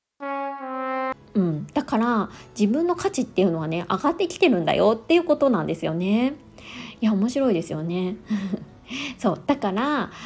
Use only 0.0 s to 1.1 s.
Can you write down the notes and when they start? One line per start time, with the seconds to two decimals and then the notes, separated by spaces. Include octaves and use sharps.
0.21 C#4
0.61 C4